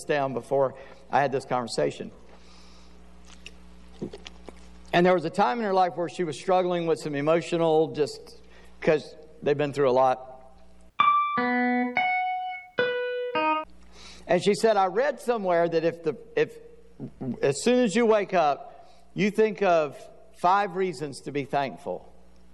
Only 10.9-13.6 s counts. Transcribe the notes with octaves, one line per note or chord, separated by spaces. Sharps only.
D6
B3
F#5
B4
D#4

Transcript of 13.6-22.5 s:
And she said, I read somewhere that if the, if, as soon as you wake up, you think of five reasons to be thankful,